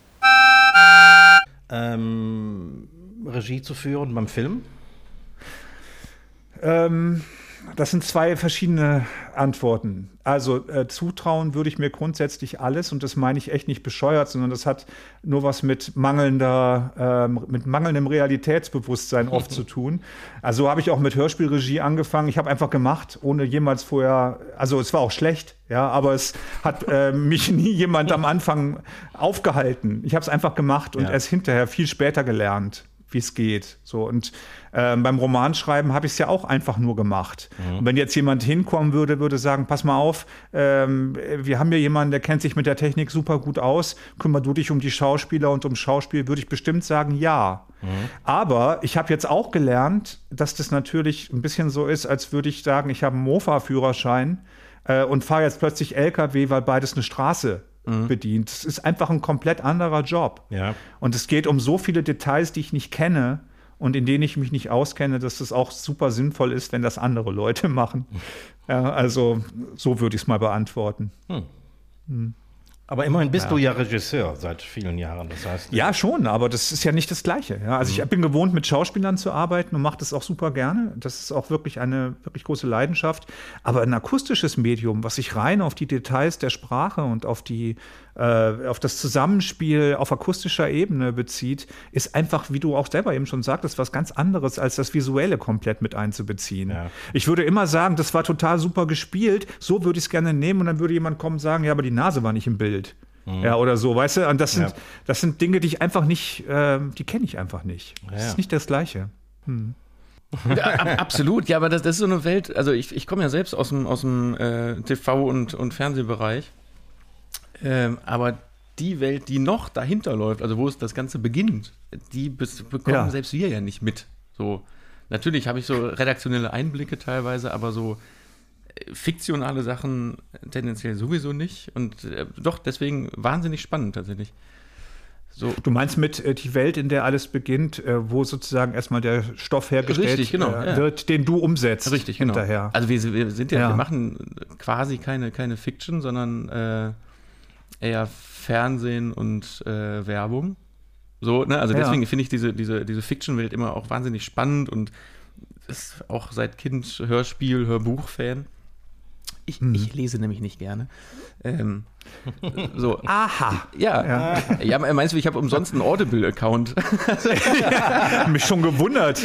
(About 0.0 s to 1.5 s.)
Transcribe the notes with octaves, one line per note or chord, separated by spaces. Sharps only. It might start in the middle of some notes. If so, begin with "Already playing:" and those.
G5 E6
G5 F6